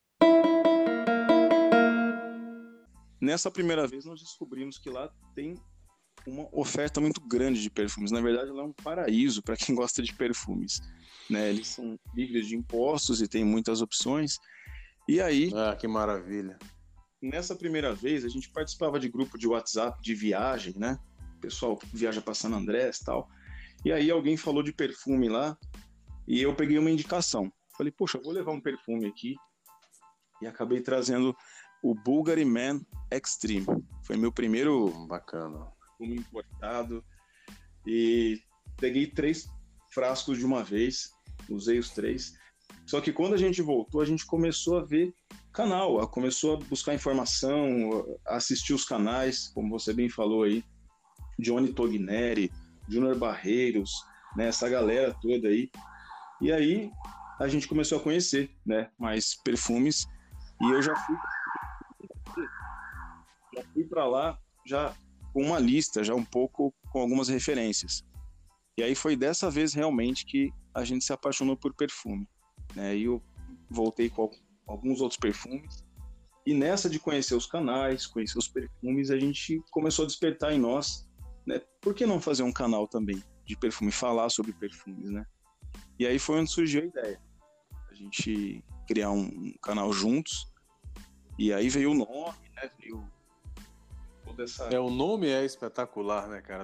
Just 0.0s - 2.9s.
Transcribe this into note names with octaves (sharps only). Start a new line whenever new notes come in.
E4
E4
E4
A#3
A#3
E4
E4
A#3